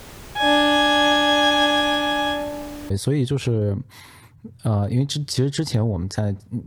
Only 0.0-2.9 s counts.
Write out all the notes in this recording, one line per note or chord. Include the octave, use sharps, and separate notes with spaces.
D4 G#5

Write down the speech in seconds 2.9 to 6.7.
对，所以就是。呃，因为之其实之前我们在